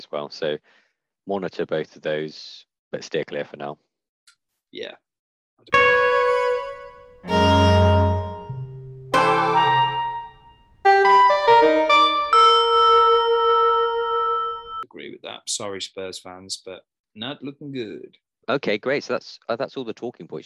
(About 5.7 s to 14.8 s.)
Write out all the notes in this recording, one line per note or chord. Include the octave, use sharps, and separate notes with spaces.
B4 C#5
F#2 G#3 A#4
C3
E3 A4 C5 G5 D6
A#5
G4
B5
D5
A#4
D#4
D6
A#4 E6